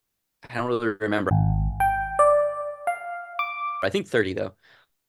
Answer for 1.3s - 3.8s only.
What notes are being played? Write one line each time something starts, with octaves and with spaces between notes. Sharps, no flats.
G#1
G5
D5
F5
D6